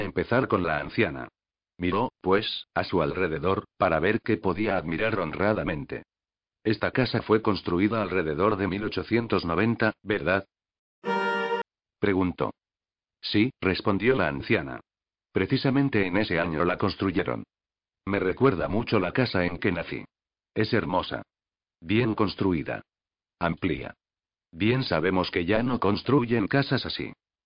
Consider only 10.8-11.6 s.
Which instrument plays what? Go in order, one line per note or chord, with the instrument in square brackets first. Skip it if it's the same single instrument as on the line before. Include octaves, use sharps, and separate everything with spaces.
[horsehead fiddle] G3 A#4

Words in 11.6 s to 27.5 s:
Preguntó. Sí, respondió la anciana. Precisamente en ese año la construyeron. Me recuerda mucho la casa en que nací. Es hermosa. Bien construida. Amplia. Bien sabemos que ya no construyen casas así.